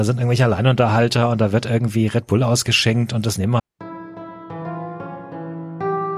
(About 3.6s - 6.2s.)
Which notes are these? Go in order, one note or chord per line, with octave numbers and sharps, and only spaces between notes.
E4
E4
E3
F4
C#4
E3
G4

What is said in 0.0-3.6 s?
da sind irgendwelche Alleinunterhalter und da wird irgendwie Red Bull ausgeschenkt und das nehmen wir